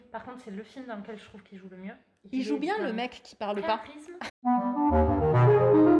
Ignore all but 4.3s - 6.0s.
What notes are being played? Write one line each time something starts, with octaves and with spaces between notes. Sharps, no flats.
B3
G3
D4
D#2
G2
D#3
B2
G#4
F3
D#4
F4